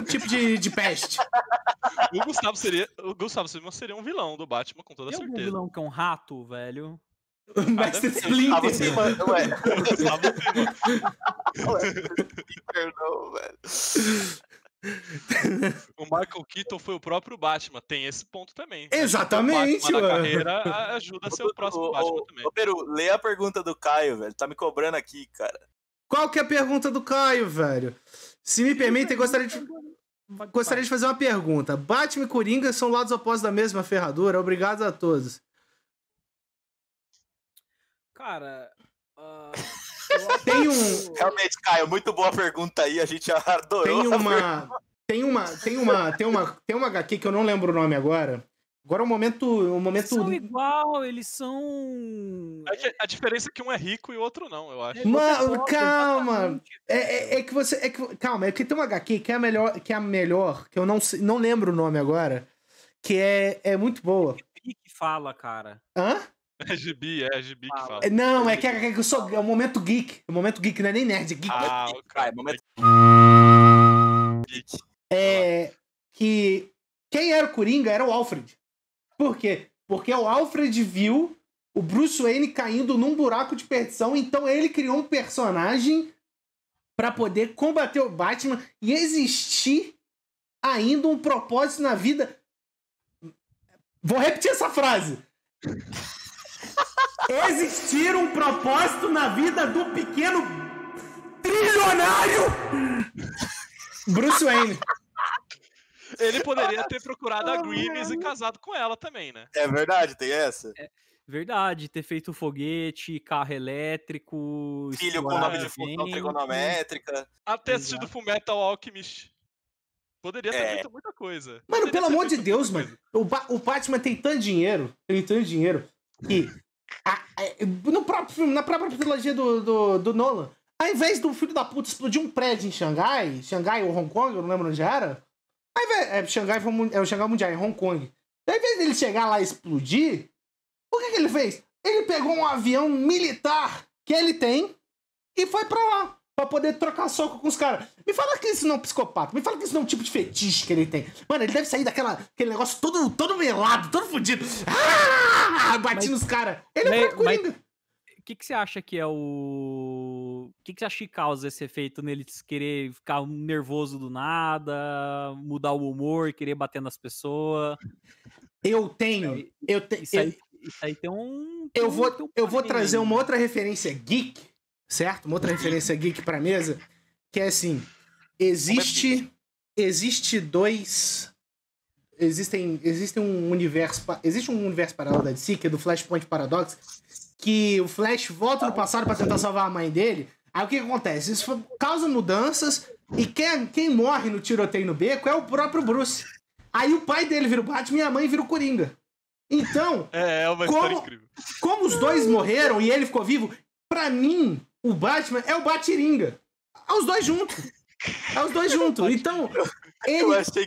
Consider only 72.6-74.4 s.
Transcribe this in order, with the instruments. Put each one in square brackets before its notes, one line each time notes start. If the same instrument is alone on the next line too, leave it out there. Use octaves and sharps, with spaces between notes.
[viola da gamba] A#2 [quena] D#6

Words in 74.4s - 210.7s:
é geek. É. Que. Quem era o Coringa era o Alfred. Por quê? Porque o Alfred viu o Bruce Wayne caindo num buraco de perdição, então ele criou um personagem pra poder combater o Batman e existir ainda um propósito na vida. Vou repetir essa frase. Existir um propósito na vida do pequeno trilionário Bruce Wayne. Ele poderia ter procurado a Grimes e casado com ela também, né? É verdade, tem essa? Verdade, ter feito foguete, carro elétrico. Filho com nome de função trigonométrica. Até assistido Fullmetal Alchemist. Poderia ter É. feito muita coisa. Mano, Poderia pelo amor de Deus, muita mano. O, Ba- o Batman tem tanto dinheiro, tem tanto dinheiro, que no próprio filme, na própria trilogia do, do, do Nolan, ao invés do filho da puta explodir um prédio em Xangai, Xangai ou Hong Kong, eu não lembro onde era, invés, é, Xangai foi, é o Xangai Mundial, em Hong Kong. Ao invés dele chegar lá e explodir, o que, que ele fez? Ele pegou um avião militar que ele tem e foi pra lá. Pra poder trocar soco com os caras. Me fala que isso não é um psicopata. Me fala que isso não é um tipo de fetiche que ele tem. Mano, ele deve sair daquela aquele negócio todo, todo melado, todo fudido. Ah! Bati nos caras. Ele é o Coringa. O que, que você acha que é o. O que, que você acha que causa esse efeito nele querer ficar nervoso do nada, mudar o humor, querer bater nas pessoas? Eu tenho. Eu, te, Isso eu, aí, isso aí tem um. eu tem um- vou, um eu vou trazer aí. uma outra referência geek, certo? Uma outra referência geek pra mesa, que é assim, existe existe dois existem existem um universo existe um universo paralelo da DC que é do Flashpoint Paradox que o Flash volta no passado pra tentar salvar a mãe dele. Aí o que, que acontece? Isso causa mudanças e quem, quem morre no tiroteio no beco é o próprio Bruce. Aí o pai dele vira o Batman e a mãe vira o Coringa. Então, É, é uma Como- história incrível. como os dois morreram e ele ficou vivo, pra mim, o Batman é o Batiringa. É os dois juntos. É os dois juntos. Então, Eu ele. achei